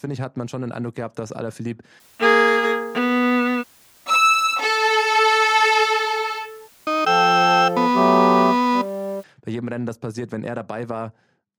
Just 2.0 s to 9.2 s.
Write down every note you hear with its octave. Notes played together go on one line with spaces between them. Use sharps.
A#3 G#4
B3
E6
A4
D#4
F3 A4 G5 E6
B3
F#3 A3 G4
G3